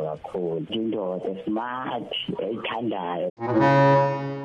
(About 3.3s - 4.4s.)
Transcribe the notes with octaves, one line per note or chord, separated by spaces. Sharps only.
A#2
B2
A2
C#3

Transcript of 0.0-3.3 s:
kakhulu. Indoda smart ethandayo